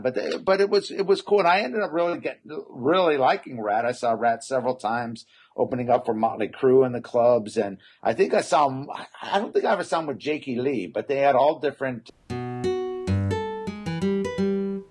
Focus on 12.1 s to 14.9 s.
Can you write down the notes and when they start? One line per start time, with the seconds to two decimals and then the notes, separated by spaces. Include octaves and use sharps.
12.30 B2
12.64 F#4
13.07 G2
13.31 A4
13.67 G#3
13.86 E3
14.02 G3
14.24 B4
14.38 G3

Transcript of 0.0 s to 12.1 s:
But they, but it was it was cool, and I ended up really getting really liking Ratt. I saw Ratt several times opening up for Motley Crue in the clubs, and I think I saw I don't think I ever saw them with Jakey Lee, but they had all different.